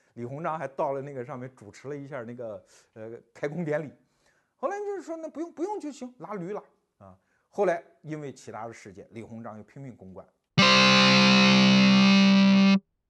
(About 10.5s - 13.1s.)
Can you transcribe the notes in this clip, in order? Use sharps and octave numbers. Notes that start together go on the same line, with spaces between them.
G3 C5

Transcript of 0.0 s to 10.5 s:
李鸿章还到了那个上面主持了一下那个呃开工典礼。后来就是说那不用不用就行，拉驴拉啊。后来因为其他的事件，李鸿章又拼命攻关，